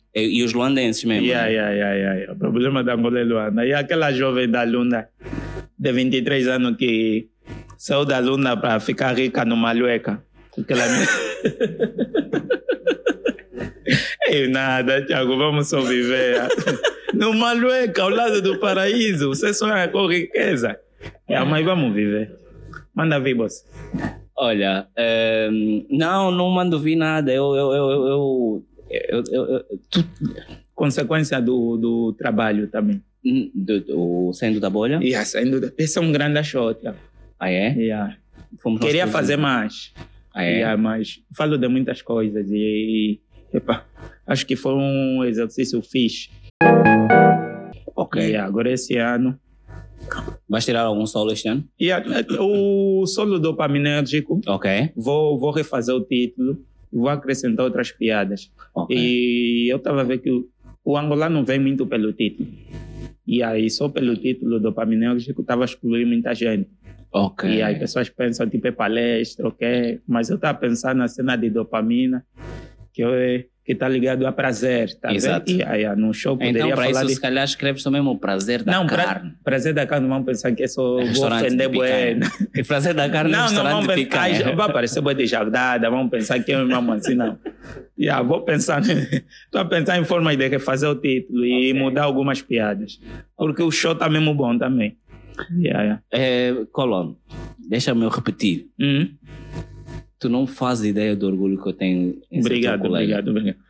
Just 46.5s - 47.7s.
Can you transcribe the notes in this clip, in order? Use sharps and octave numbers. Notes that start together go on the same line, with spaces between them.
E3 G3 A#3 G#5
A2 G#5
E3 G3 A#3 F#5